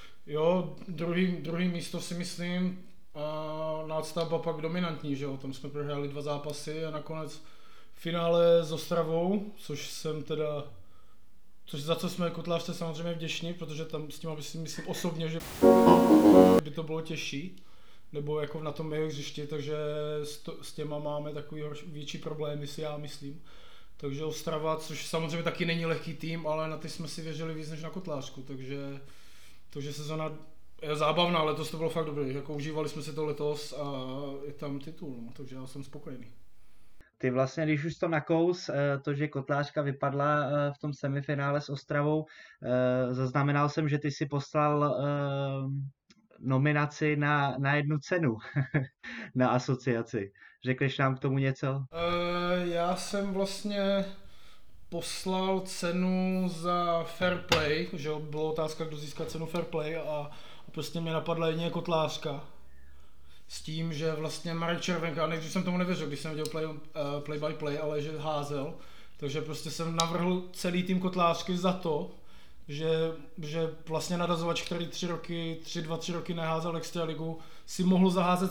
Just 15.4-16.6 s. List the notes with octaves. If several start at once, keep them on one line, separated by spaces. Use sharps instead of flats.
F#2 F#3 A#3 C#4 F#4
F2
G#2
G#2
F#2 F#3 A#3 C#4 F#4